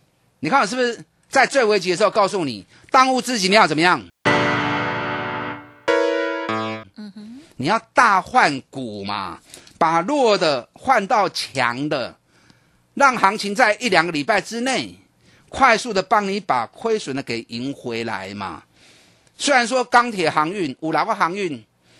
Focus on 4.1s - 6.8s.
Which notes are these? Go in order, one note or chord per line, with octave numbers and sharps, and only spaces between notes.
A#1 G2 B2 D3 D4 B6
E4 A#4 B4 C#5
A2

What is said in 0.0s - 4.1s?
你看我是不是在最危急的时候告诉你，当务之急你要怎么样？